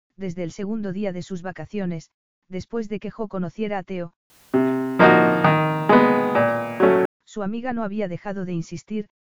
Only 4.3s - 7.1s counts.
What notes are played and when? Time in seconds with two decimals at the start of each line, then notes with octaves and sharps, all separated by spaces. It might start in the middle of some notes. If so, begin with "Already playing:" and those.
4.54 C3
4.99 F3 A#3 D#4 F#4
5.44 D#3
5.89 G#3 B3
6.35 A#2
6.80 F#3 A3 C#4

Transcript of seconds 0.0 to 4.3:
desde el segundo día de sus vacaciones, después de que Jo conociera a Teo,